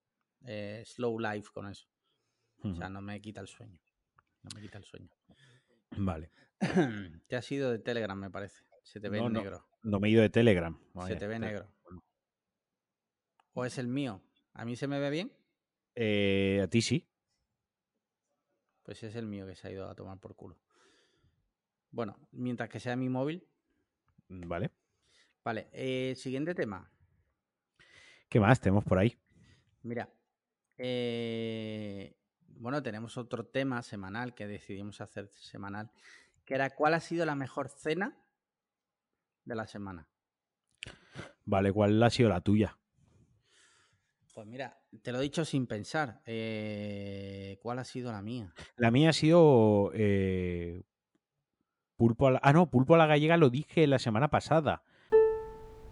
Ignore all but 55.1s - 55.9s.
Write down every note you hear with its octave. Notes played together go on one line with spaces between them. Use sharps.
A4